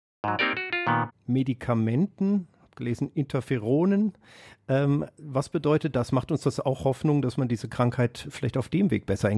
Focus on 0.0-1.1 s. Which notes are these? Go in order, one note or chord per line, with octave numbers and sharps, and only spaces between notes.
G#2 F#3
A#3 C4 D#4 G4 A#4 D5
F#4
F4
A#2 D#3 B3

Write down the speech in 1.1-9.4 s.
Medikamenten gelesen, Interferonen. Ähm, was bedeutet das? Macht uns das auch Hoffnung, dass man diese Krankheit vielleicht auf dem Weg besser in